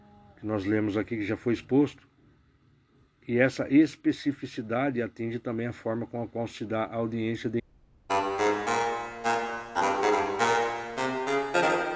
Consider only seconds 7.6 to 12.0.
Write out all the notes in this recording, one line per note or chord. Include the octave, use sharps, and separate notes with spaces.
G2
G#2
A#2
A#2
F2
G2
G#2
G2
A#2
C3
C#3
F3
D#3
F3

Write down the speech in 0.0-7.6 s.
que nós lemos aqui, que já foi exposto. E essa especificidade atinge também a forma com a qual se dá a audiência de